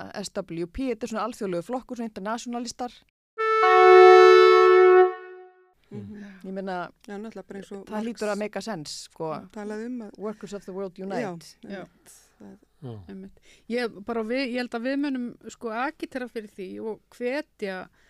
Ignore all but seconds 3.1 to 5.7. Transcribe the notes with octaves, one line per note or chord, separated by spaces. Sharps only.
A4
F#4